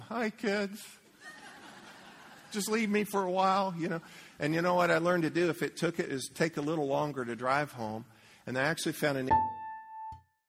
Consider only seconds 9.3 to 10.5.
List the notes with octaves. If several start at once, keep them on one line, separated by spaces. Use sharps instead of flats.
A5